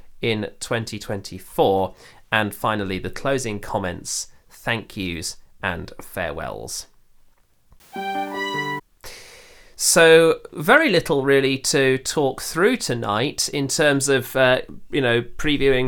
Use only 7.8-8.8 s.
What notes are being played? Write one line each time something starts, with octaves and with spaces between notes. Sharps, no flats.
G3 G5
D4
G4 B5
D3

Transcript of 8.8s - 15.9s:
So, very little really to talk through tonight in terms of, uh, you know, previewing